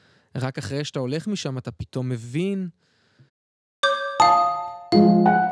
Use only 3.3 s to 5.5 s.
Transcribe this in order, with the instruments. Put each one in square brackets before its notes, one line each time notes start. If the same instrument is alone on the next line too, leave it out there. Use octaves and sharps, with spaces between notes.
[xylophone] C#5 D6 G6
[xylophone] F5 D#6 [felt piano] A5
[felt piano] F3 G#3 F4 [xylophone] F5
[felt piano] F#5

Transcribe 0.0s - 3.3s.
רק אחרי שאתה הולך משם אתה פתאום מבין,